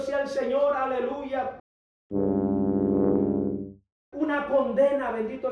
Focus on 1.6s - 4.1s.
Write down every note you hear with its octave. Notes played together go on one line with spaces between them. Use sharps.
C#2 G2